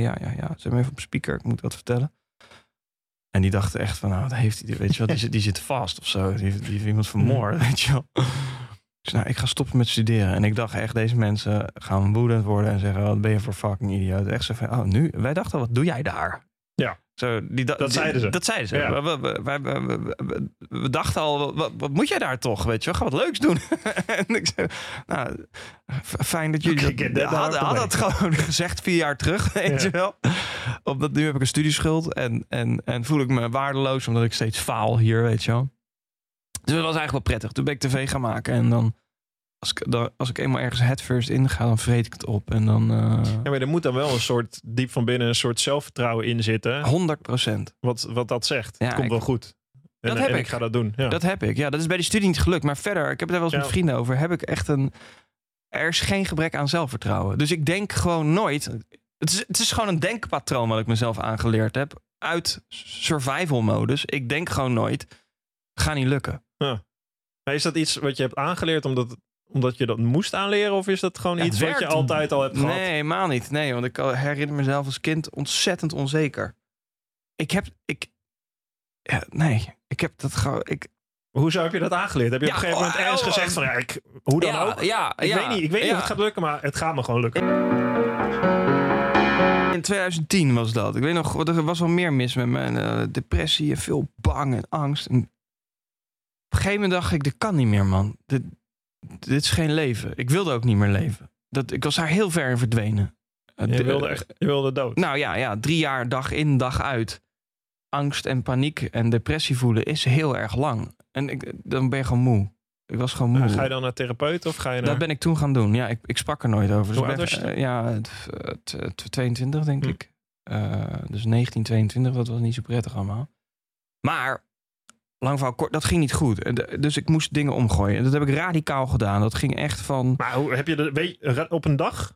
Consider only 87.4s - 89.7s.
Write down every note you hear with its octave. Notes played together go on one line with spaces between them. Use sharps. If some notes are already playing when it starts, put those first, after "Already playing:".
Already playing: B2 F#3 A#3
D4
B2
A#3
C#2
F#3
C#3
C#2
C#2
F#3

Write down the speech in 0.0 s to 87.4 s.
Ja, ja, ja. Zet me even op speaker, ik moet wat vertellen. En die dachten echt van, nou, wat heeft hij? Weet je wel, die, zit, die zit vast of zo. Die, die heeft iemand vermoord, weet je wel. Dus nou, ik ga stoppen met studeren. En ik dacht echt, deze mensen gaan woedend worden en zeggen, wat ben je voor fucking idioot. Echt zo van, oh, nu? Wij dachten, wat doe jij daar? Ja. Zo, die, da- Dat die- zeiden ze. Dat zeiden ze. Ja. We, we, we, we- we- we- we dachten al, wat, wat moet jij daar toch? Weet je wel, ga wat leuks doen. en ik zei, nou, fijn dat jullie dat hadden of het gewoon gezegd vier jaar terug, weet Ja. je wel. Omdat nu heb ik een studieschuld en, en, en voel ik me waardeloos omdat ik steeds faal hier, weet je wel. Dus dat was eigenlijk wel prettig. Toen ben ik tv gaan maken en dan, als ik, als ik eenmaal ergens headfirst in ga, dan vreet ik het op. En dan eh Ja, maar er moet dan wel een soort, diep van binnen, een soort zelfvertrouwen in zitten. 100 procent. Wat, wat dat zegt. Ja, Het komt ik- wel goed. En, Dat heb en ik. ik ga dat doen. Ja. Dat heb ik. Ja, dat is bij die studie niet gelukt. Maar verder, ik heb het er wel eens Ja. met vrienden over. Heb ik echt een. Er is geen gebrek aan zelfvertrouwen. Dus ik denk gewoon nooit. Het is, het is gewoon een denkpatroon wat ik mezelf aangeleerd heb. Uit survival modus. Ik denk gewoon nooit. Ga niet lukken. Maar is dat iets wat je hebt aangeleerd omdat, omdat je dat moest aanleren? Of is dat gewoon Ja, iets wat je altijd al hebt gehad? Nee, helemaal niet. Nee, want ik herinner mezelf als kind ontzettend onzeker. Ik heb. Ik, ja, nee, ik heb dat gewoon. Ik, Hoe heb je dat aangeleerd? Heb je Ja, op een gegeven moment oh, ergens oh, gezegd van ja, ik, hoe dan ja, ook? Ja, Ik ja, weet niet, ik weet niet ja. of het gaat lukken, maar het gaat me gewoon lukken.